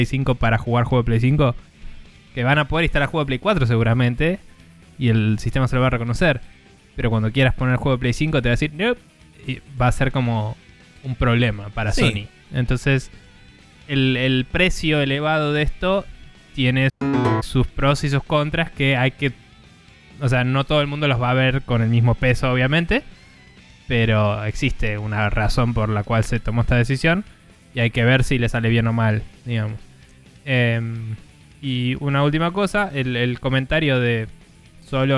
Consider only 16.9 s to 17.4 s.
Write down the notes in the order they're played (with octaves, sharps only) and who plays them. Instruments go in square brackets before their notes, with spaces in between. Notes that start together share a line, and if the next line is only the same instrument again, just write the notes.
[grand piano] C#3
B2
[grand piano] A2 [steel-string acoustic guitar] E3 A3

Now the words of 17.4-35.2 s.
sus pros y sus contras que hay que o sea, no todo el mundo los va a ver con el mismo peso, obviamente. Pero existe una razón por la cual se tomó esta decisión. Y hay que ver si le sale bien o mal, digamos. Em, y una última cosa, el, comentario de solo